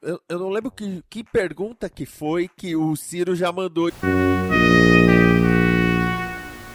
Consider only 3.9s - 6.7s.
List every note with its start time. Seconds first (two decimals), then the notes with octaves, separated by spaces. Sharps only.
4.03 F#2 F#4
4.51 A#1 D#5
5.08 G4
5.44 F#4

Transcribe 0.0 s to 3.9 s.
Eu, eu não lembro que, que pergunta que foi que o Ciro já mandou.